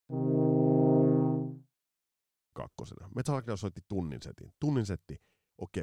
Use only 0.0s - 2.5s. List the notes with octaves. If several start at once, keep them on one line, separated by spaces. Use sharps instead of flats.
C3 D#3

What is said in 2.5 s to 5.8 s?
kakkosena. Metallica soitti tunnin setin. Tunnin setti, okei,